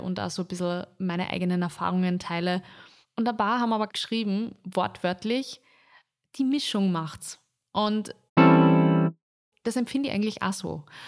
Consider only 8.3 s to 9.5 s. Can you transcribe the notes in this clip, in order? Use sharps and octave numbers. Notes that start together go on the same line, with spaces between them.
E3 G3 C4 C#4 E4 A4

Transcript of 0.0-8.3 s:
und auch so ein bisschen meine eigenen Erfahrungen teile. Und ein paar haben aber geschrieben, wortwörtlich, die Mischung macht's. Und